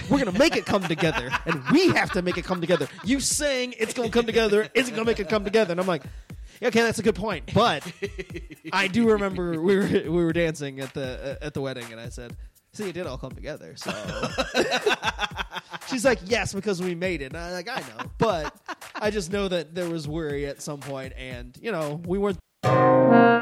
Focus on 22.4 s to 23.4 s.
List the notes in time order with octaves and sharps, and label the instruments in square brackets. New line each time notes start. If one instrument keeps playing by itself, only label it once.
[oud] F#2 C3 D#3
[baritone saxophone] A#3